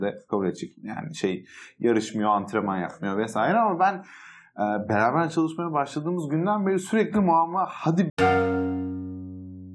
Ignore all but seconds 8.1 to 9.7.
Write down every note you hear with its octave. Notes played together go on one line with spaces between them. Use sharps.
F#2 A#4 F5 F#5